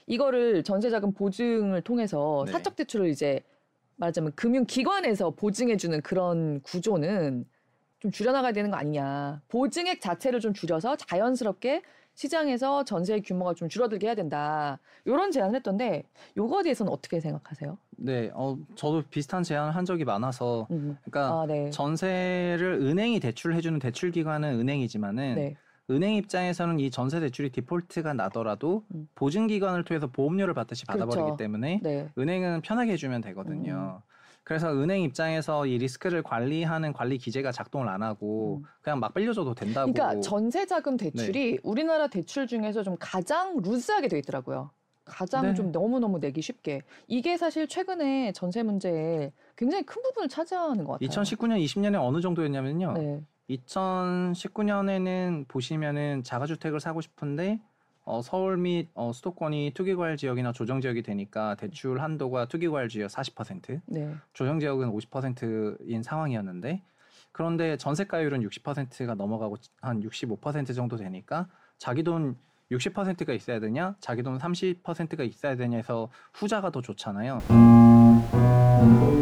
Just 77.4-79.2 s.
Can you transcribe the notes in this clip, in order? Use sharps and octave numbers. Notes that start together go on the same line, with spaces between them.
A#2
B2
A#2
B2
D3